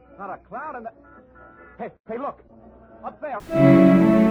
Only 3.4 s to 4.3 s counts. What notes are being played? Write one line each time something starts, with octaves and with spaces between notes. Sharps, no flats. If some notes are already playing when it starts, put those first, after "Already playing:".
C#3 F#3 G3 E4
F#3 A3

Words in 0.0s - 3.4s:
Not a cloud in the. Hey, hey, look. Up there